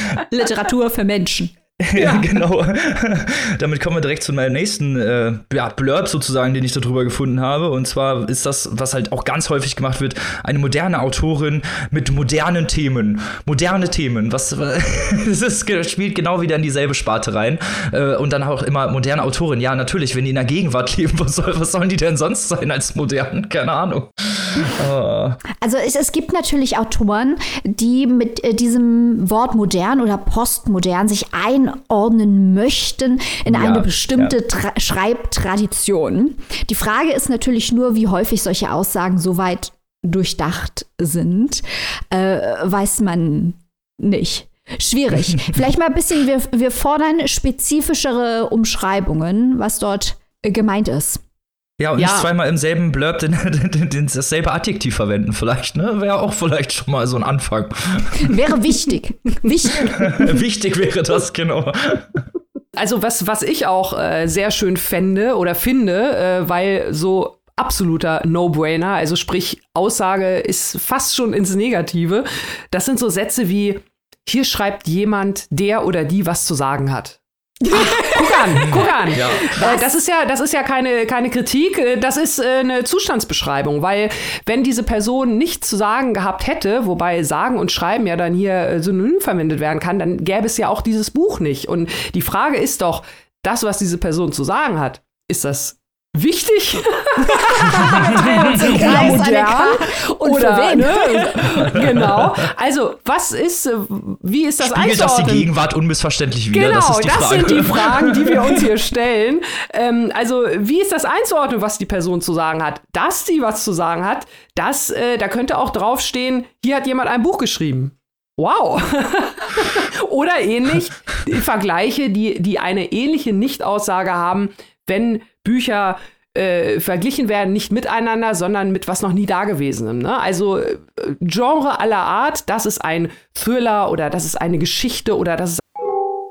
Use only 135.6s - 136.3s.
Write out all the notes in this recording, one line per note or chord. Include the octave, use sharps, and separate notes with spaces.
G4 G#4 B4 G5 G#5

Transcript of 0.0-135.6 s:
Literatur für Menschen. Ja, genau. Damit kommen wir direkt zu meinem nächsten äh, ja, Blurb sozusagen, den ich darüber gefunden habe. Und zwar ist das, was halt auch ganz häufig gemacht wird, eine moderne Autorin mit modernen Themen. Moderne Themen. Was das spielt genau wieder in dieselbe Sparte rein. Äh, und dann auch immer moderne Autorin. Ja, natürlich, wenn die in der Gegenwart leben, was, soll, was sollen die denn sonst sein als modern? Keine Ahnung. Ah. Also es, es gibt natürlich Autoren, die mit äh, diesem Wort modern oder postmodern sich einordnen möchten in Ja, eine bestimmte ja. Tra Schreibtradition. Die Frage ist natürlich nur, wie häufig solche Aussagen so weit durchdacht sind, äh, weiß man nicht. Schwierig. Vielleicht mal ein bisschen, wir, wir fordern spezifischere Umschreibungen, was dort äh, gemeint ist. Ja, und Ja. nicht zweimal im selben Blurb den, den, den, dasselbe Adjektiv verwenden, vielleicht, ne? Wäre auch vielleicht schon mal so ein Anfang. Wäre wichtig. wichtig. Wichtig wäre das, genau. Also was, was ich auch äh, sehr schön fände oder finde, äh, weil so absoluter No-Brainer, also sprich Aussage ist fast schon ins Negative, das sind so Sätze wie, hier schreibt jemand, der oder die was zu sagen hat. Guck an, guck an. Ja. Äh, das ist ja, das ist ja keine, keine Kritik, äh, das ist äh, eine Zustandsbeschreibung, weil wenn diese Person nichts zu sagen gehabt hätte, wobei sagen und schreiben ja dann hier synonym verwendet werden kann, dann gäbe es ja auch dieses Buch nicht. Und die Frage ist doch, das, was diese Person zu sagen hat, ist das wichtig oder modern und oder für wen? Ne? genau. Also was ist, äh, wie ist das Spiegelt das die Gegenwart unmissverständlich wieder? Genau, das, das sind die Fragen, die wir uns hier stellen. Ähm, also wie ist das einzuordnen, was die Person zu sagen hat? Dass sie was zu sagen hat, das, äh, da könnte auch draufstehen, hier hat jemand ein Buch geschrieben. Wow. Oder ähnlich, Vergleiche, die, die eine ähnliche Nichtaussage haben, wenn Bücher äh, verglichen werden, nicht miteinander, sondern mit was noch nie Dagewesenem. Ne? Also äh, Genre aller Art, das ist ein Thriller oder das ist eine Geschichte oder das ist